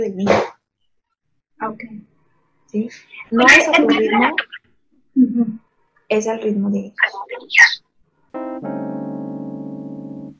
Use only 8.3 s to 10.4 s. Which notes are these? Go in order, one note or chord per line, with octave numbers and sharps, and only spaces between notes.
C4 D#4 E4
D3 G3 A3 C4 C#4 D#4